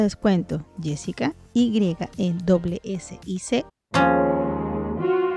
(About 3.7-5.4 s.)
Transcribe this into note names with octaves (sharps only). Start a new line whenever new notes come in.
D#2 F3 G#3 C#4
F4 F#4